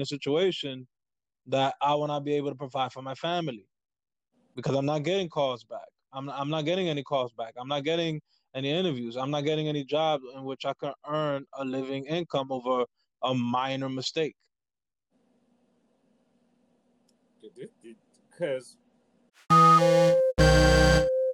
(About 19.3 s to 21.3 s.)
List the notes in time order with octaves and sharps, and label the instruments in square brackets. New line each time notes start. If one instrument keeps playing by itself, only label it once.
[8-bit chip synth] E3 [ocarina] D#6
[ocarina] C5
[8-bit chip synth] B1 D#3 G6 [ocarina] C5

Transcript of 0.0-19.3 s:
in a situation that I will not be able to provide for my family? Because I'm not getting calls back. I'm I'm not getting any calls back. I'm not getting any interviews. I'm not getting any jobs in which I can earn a living income over a minor mistake. Because